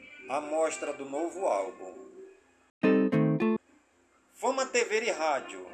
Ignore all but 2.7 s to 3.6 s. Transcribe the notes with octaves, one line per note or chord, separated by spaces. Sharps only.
G3 C4 D#4 A4 D#5
D#3 A3 C4
A3 F4